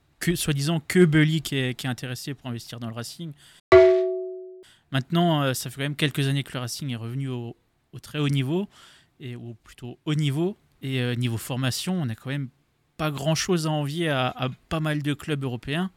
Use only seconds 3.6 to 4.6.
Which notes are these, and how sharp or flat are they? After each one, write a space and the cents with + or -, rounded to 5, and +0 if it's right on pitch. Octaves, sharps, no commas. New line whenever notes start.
F#4 +0 E5 +0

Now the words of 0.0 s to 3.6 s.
que, soi-disant, que Bully qui est, qui est intéressé pour investir dans le Racing.